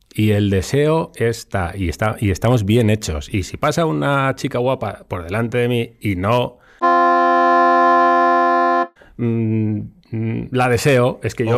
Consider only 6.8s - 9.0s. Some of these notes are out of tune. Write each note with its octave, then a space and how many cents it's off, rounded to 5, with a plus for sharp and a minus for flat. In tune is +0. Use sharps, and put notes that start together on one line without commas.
C4 -10 F4 -10